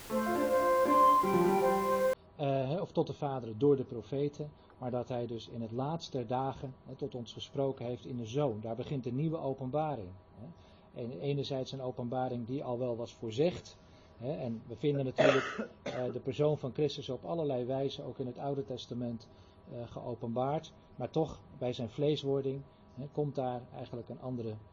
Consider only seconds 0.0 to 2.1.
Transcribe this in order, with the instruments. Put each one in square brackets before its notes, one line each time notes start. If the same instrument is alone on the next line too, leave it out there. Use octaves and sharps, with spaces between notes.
[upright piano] A3 [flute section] C5
[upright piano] F4
D4
[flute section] C5
[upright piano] F4
[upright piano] D4 [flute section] C6
[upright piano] G3 [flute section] G5
[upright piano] F3
G3
[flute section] C5
C5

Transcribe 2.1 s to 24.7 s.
uh, of tot de vaderen door de profeten, maar dat hij dus in het laatste der dagen tot ons gesproken heeft in de Zoon. Daar begint een nieuwe openbaring. En enerzijds een openbaring die al wel was voorzegd, en we vinden natuurlijk de persoon van Christus op allerlei wijzen, ook in het Oude Testament, geopenbaard. Maar toch, bij zijn vleeswording komt daar eigenlijk een andere